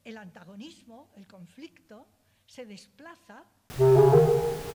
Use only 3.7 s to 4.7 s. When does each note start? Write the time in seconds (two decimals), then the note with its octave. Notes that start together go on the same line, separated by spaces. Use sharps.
3.79 C3
3.96 C#3
4.13 D#3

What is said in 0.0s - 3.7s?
el antagonismo, el conflicto, se desplaza